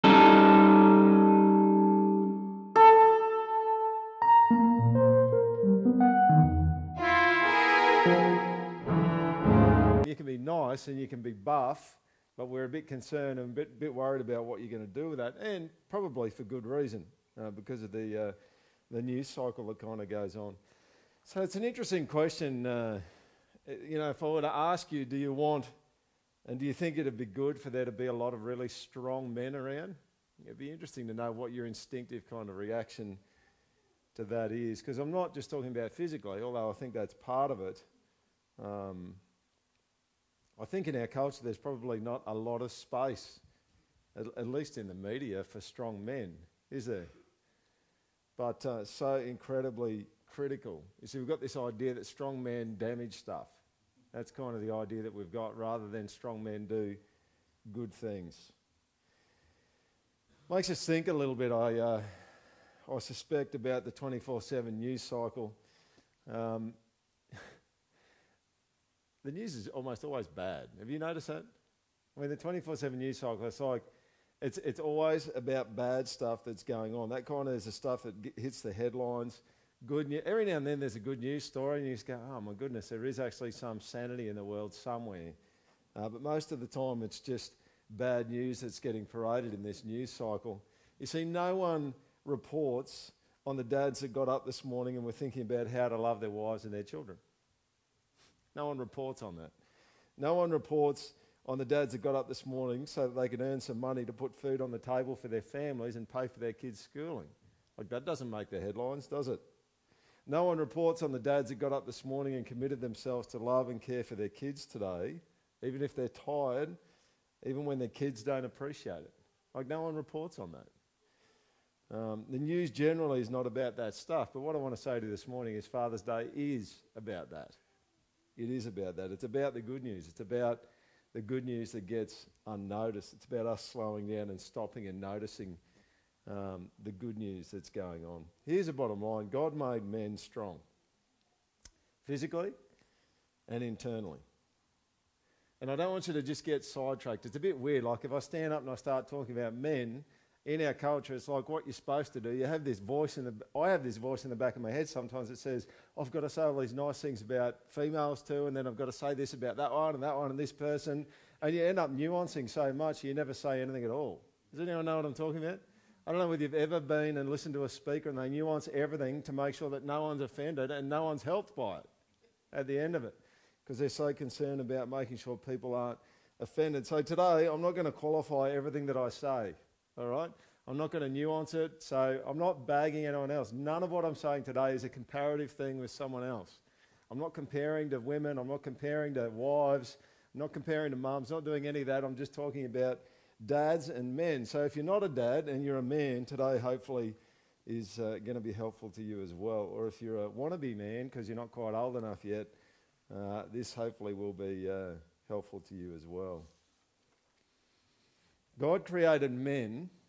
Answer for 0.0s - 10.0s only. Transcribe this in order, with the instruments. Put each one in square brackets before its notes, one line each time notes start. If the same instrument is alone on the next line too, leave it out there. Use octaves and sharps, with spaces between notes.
[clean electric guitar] G3 C#4 D#4 A4
[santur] A4
[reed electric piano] A#5
A#3
A#2
C5
A#4
G3
B3
F#5
D#3
E2
[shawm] E4 [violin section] F4
[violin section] B3 G#4 A#4
[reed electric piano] F3
[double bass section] D3 E3
D#2 G#2 C#3 F3 G#3 A3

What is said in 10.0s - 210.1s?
You can be nice and you can be buff, but we're a bit concerned and a bit, bit worried about what you're going to do with that, and probably for good reason, uh, because of the, uh, the news cycle that kind of goes on. So it's an interesting question. Uh, you know, if I were to ask you, do you want and do you think it'd be good for there to be a lot of really strong men around? It'd be interesting to know what your instinctive kind of reaction to that is. Because I'm not just talking about physically, although I think that's part of it. Um, I think in our culture there's probably not a lot of space, at, at least in the media, for strong men, is there? But uh, so incredibly critical. You see, we've got this idea that strong men damage stuff. That's kind of the idea that we've got rather than strong men do good things. Makes us think a little bit, I, uh, I suspect, about the 24 7 news cycle. Um, the news is almost always bad. Have you noticed that? I mean, the 24 7 news cycle, it's like, it's, it's always about bad stuff that's going on. That kind of is the stuff that hits the headlines good news. Every now and then there's a good news story, and you just go, oh my goodness, there is actually some sanity in the world somewhere. Uh, but most of the time it's just bad news that's getting paraded in this news cycle. You see, no one reports on the dads that got up this morning and were thinking about how to love their wives and their children. No one reports on that. No one reports on the dads that got up this morning so that they could earn some money to put food on the table for their families and pay for their kids' schooling. Like, that doesn't make the headlines, does it? No one reports on the dads that got up this morning and committed themselves to love and care for their kids today, even if they're tired, even when their kids don't appreciate it. Like, no one reports on that. Um, the news generally is not about that stuff, but what I want to say to you this morning is Father's Day is about that. It is about that. It's about the good news. It's about the good news that gets unnoticed. It's about us slowing down and stopping and noticing um, the good news that's going on. Here's the bottom line God made men strong, physically and internally. And I don't want you to just get sidetracked. It's a bit weird. Like if I stand up and I start talking about men in our culture, it's like what you're supposed to do. You have this voice in the. I have this voice in the back of my head sometimes that says, "I've got to say all these nice things about females too, and then I've got to say this about that one and that one and this person," and you end up nuancing so much you never say anything at all. Does anyone know what I'm talking about? I don't know whether you've ever been and listened to a speaker and they nuance everything to make sure that no one's offended and no one's helped by it at the end of it because they're so concerned about making sure people aren't offended. So today, I'm not going to qualify everything that I say, all right? I'm not going to nuance it, so I'm not bagging anyone else. None of what I'm saying today is a comparative thing with someone else. I'm not comparing to women, I'm not comparing to wives, I'm not comparing to mums, not doing any of that. I'm just talking about dads and men. So if you're not a dad and you're a man, today hopefully is uh, going to be helpful to you as well. Or if you're a wannabe man because you're not quite old enough yet, uh, this hopefully will be uh, helpful to you as well. God created men